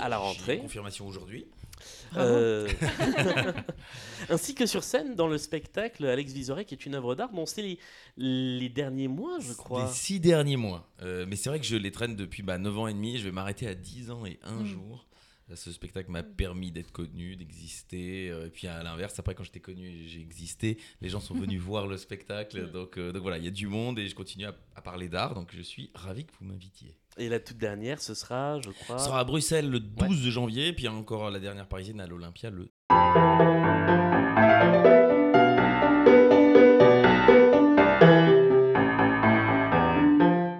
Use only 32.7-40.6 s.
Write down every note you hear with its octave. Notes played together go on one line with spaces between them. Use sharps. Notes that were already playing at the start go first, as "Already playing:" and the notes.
F2 B5
E3
E3
G1
F3
A1
A2
E5
F5
F3 D5
D5
B3 E5
D4
B2 F5
B1
D4
B3
D4 D5
B3
B2 D5
B1
B3
D4
C2 D5
E3
C3
C3
A1
A1
A2
A1
E2
D3
F3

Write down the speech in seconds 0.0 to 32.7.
À la rentrée. J'ai Confirmation aujourd'hui. Euh, ainsi que sur scène dans le spectacle Alex Vizorek est une œuvre d'art dont c'est les, les derniers mois, je crois. Les six derniers mois. Euh, mais c'est vrai que je les traîne depuis bah, 9 ans et demi. Je vais m'arrêter à 10 ans et un Mm. jour. Ce spectacle m'a permis d'être connu, d'exister. euh, Et puis à l'inverse, après quand j'étais connu et j'ai existé, les gens sont venus voir le spectacle. Donc, euh, donc voilà, il y a du monde et je continue à, à parler d'art. Donc je suis ravi que vous m'invitiez. Et la toute dernière, ce sera, je crois. Ce sera à Bruxelles le 12 janvier, puis encore la dernière parisienne à l'Olympia le